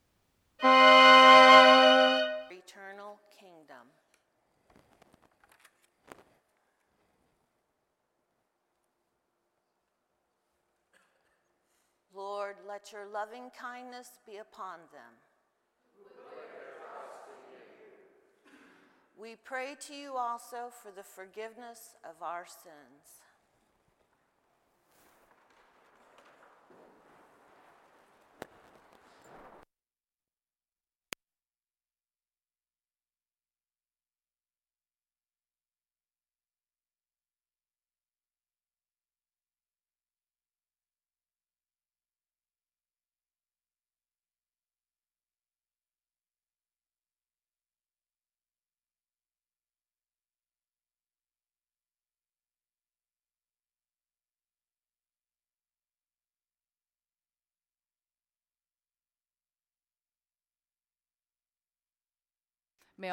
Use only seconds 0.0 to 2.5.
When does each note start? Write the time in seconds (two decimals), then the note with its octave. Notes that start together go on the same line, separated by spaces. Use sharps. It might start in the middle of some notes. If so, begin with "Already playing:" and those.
0.64 C4 D#5 C6 F#6